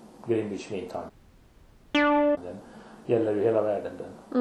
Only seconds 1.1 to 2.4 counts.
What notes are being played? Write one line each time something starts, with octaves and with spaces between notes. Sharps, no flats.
D4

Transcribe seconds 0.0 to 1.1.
Greenwich Mean Time.